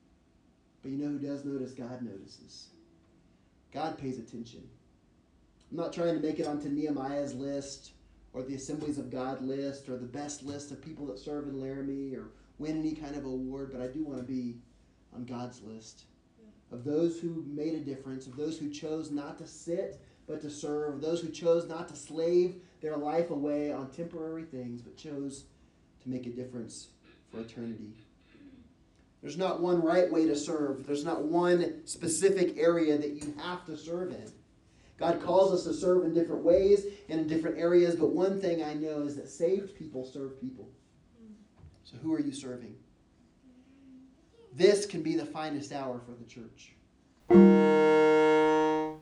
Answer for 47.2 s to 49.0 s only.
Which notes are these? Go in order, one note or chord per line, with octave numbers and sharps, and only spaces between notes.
D#3 G3 F4